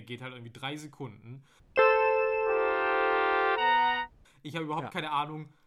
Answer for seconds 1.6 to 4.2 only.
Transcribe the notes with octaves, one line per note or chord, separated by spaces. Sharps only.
A4 C5 E7
D#4 F4 G4
B3 F#5 A#5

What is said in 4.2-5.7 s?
Ich habe überhaupt ja. keine Ahnung,